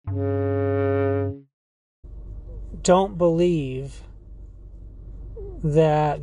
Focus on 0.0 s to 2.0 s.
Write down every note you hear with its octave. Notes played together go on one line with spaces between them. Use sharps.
G2 C#3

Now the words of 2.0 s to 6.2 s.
don't believe that